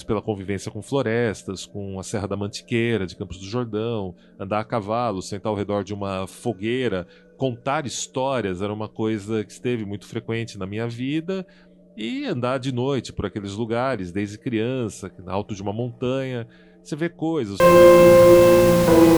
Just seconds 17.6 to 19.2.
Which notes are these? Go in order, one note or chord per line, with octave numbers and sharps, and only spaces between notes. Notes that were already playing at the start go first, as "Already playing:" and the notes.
Already playing: F3 C5
A#2
F3
A#2
A#2
F3
E3 B4